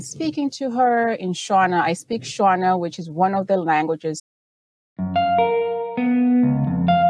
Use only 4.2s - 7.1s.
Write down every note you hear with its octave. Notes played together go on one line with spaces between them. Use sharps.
F#2
F5
A#4
B3
C#2
F2
F5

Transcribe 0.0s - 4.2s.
speaking to her in Shona. I speak Shona, which is one of the languages